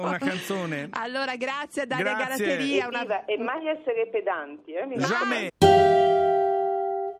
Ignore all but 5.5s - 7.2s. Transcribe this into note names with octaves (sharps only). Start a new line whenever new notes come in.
G4 E5 F5